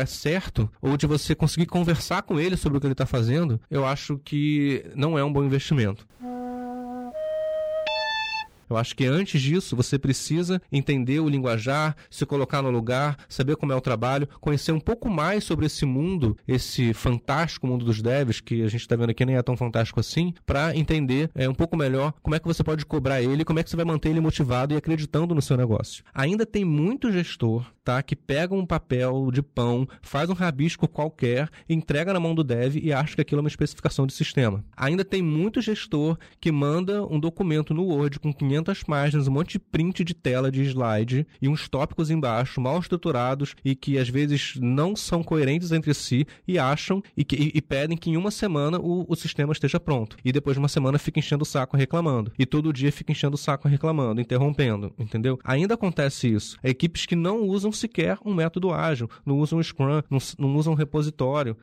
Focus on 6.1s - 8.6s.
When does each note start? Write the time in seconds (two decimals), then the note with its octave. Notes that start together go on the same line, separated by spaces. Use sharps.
6.20 B3
7.13 D#5
7.88 A5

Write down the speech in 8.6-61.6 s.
Eu acho que antes disso você precisa entender o linguajar, se colocar no lugar, saber como é o trabalho, conhecer um pouco mais sobre esse mundo, esse fantástico mundo dos devs, que a gente está vendo aqui nem é tão fantástico assim, para entender é, um pouco melhor como é que você pode cobrar ele, como é que você vai manter ele motivado e acreditando no seu negócio. Ainda tem muito gestor, que pega um papel de pão, faz um rabisco qualquer, entrega na mão do dev e acha que aquilo é uma especificação de sistema. Ainda tem muito gestor que manda um documento no Word com 500 páginas, um monte de print de tela de slide e uns tópicos embaixo, mal estruturados e que às vezes não são coerentes entre si e acham e, que, e, e pedem que em uma semana o, o sistema esteja pronto. E depois de uma semana fica enchendo o saco reclamando. E todo dia fica enchendo o saco reclamando, interrompendo, entendeu? Ainda acontece isso. Equipes que não usam sequer um método ágil, não usam Scrum, não, não usam repositório,